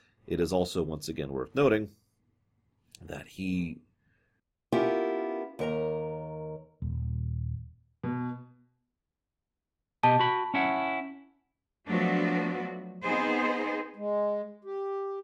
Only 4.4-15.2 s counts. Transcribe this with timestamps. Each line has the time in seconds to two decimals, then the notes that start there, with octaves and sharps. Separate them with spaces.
4.72 B3 C#4 E4 F4 G4 A#4
5.59 D#2 A#4 A#5
6.82 D#1
8.04 B2
10.03 B2 G4 D#5 A5
10.19 F#4 B5
10.54 C#4 E4 F#5
11.87 F3 F#3 A3 B3 D4 F#4
13.02 B3 C4 D#4 G#4 C5
13.96 G#3
14.65 G4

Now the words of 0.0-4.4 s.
It is also once again worth noting that he